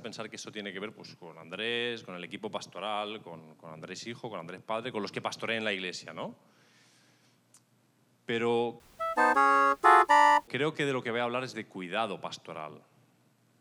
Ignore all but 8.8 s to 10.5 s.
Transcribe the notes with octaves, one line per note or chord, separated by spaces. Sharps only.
E5
B3 D#4 C5 A5
C#4 G#4 C#5
F4 F#4 G#4 A4
D4 D5 A#5 B5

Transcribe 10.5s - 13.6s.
creo que de lo que voy a hablar es de cuidado pastoral,